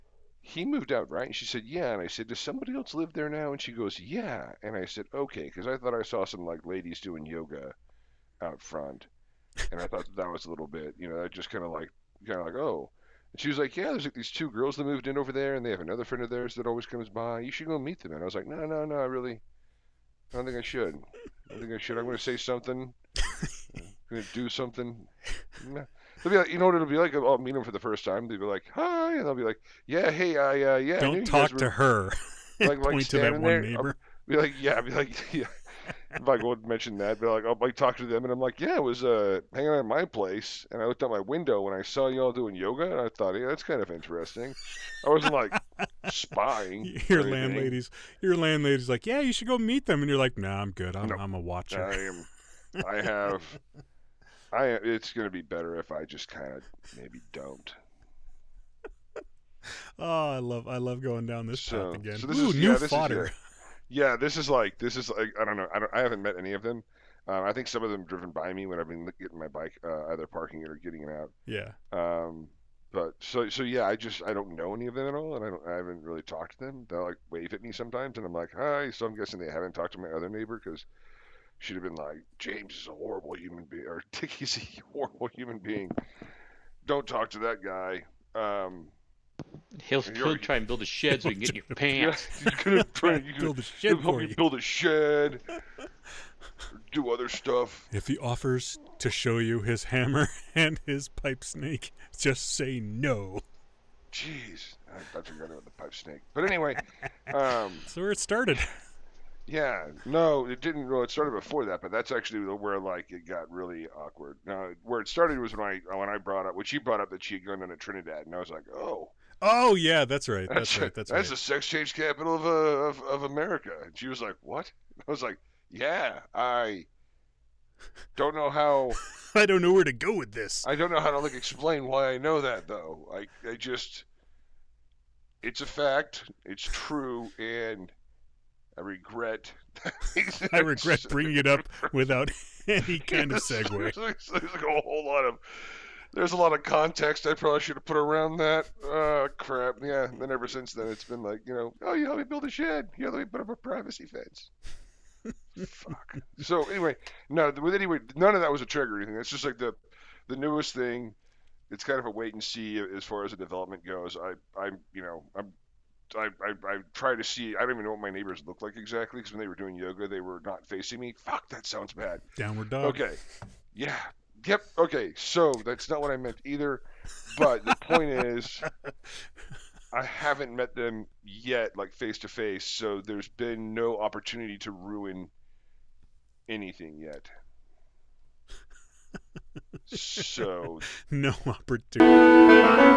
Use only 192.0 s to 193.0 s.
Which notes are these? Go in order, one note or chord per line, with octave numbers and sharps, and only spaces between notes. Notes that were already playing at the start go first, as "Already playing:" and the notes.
Already playing: A3 B3 E4
A3 B3
A#3 C4
B3 C#4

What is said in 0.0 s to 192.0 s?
he moved out, right? And she said, yeah. And I said, does somebody else live there now? And she goes, yeah. And I said, okay, because I thought I saw some like ladies doing yoga out front, and I thought that, that was a little bit, you know, that just kind of like, kind of like, oh. And she was like, yeah, there's like these two girls that moved in over there, and they have another friend of theirs that always comes by. You should go meet them. And I was like, no, no, no, I really, I don't think I should. I don't think I should. I'm going to say something. I'm going to do something. They'll be like, you know what it'll be like? I'll meet them for the first time. They'll be like, hi, and they'll be like, yeah, hey, I, uh, yeah. Don't you talk to her. Like, like Point to that one there. neighbor. I'll be like, yeah, I'll be like, yeah. If I go and mention that, they're like, I'll like talk to them, and I'm like, yeah, it was uh, hanging out at my place, and I looked out my window and I saw y'all doing yoga, and I thought, yeah, that's kind of interesting. I wasn't like spying. Your landlady's your landlady's like, yeah, you should go meet them, and you're like, nah, I'm good. I'm No. I'm a watcher. I am. I have. I. It's gonna be better if I just kind of maybe don't. Oh, I love I love going down this So- path again. so this Ooh, is- new yeah, this is fodder. Yeah, this is like this is like I don't know. I don't. I haven't met any of them. Um, I think some of them driven by me when I've been getting my bike, uh, either parking it or getting it out. Yeah. Um, but so so yeah, I just I don't know any of them at all, and I don't I haven't really talked to them. They'll like wave at me sometimes, and I'm like hi. So I'm guessing they haven't talked to my other neighbor because she'd have been like James is a horrible human being or Dickie's a horrible human being. Don't talk to that guy. Um, He'll, You're- he'll try and build a shed so he can get in your yeah, pants. you could try you Build a shed help for me you. build a shed, do other stuff. If he offers to show you his hammer and his pipe snake, just say no. Jeez, I, I forgot about the pipe snake. But anyway, um, So where it started. Yeah, no, it didn't. Well, it started before that, but that's actually where like it got really awkward. Now, where it started was when I when I brought up, when she brought up that she had gone down to Trinidad, and I was like, oh, Oh yeah, that's right. That's right. That's right. that's right. the sex change capital of, uh, of of America. And she was like, what? I was like, yeah, I don't know how. I don't know where to go with this. I don't know how to like explain why I know that though. I I just it's a fact. It's true, and I regret. I regret bringing it up without any kind of segue. There's, there's like a whole lot of. There's a lot of context I probably should have put around that. Uh, crap. Yeah. And then ever since then, it's been like, you know, oh, you help me build a shed. You let me put up a privacy fence. Fuck. So anyway, no. With anyway, none of that was a trigger or anything. It's just like the, the newest thing. It's kind of a wait and see as far as the development goes. I, I'm, you know, I'm I, I, I try to see. I don't even know what my neighbors look like exactly because when they were doing yoga, they were not facing me. Fuck, that sounds bad. Downward dog. Okay, yeah, yep. Okay, so that's not what I meant either. But the point is, I haven't met them yet, like face to face. So there's been no opportunity to ruin anything yet. So No opportunity.